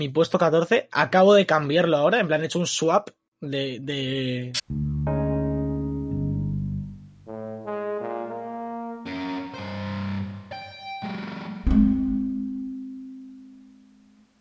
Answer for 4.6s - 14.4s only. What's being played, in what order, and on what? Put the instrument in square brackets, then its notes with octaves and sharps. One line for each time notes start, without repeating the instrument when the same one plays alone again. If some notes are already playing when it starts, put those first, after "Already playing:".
[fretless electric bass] D2
[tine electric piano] G#3 C#4 D#4
[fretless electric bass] G1
[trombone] A2
G#3
A#2
A#3
[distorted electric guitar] C#4 A#4
G2 C5
G5
F#3 G#3
[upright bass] G#3 C4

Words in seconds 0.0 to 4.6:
mi puesto 14 acabo de cambiarlo ahora, en plan he hecho un swap de, de,